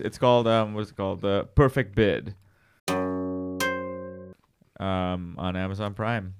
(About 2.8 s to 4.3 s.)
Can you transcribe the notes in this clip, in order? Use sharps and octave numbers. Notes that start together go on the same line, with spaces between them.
F#2
C5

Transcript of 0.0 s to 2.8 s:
It's called um, what's it called? The Perfect Bid,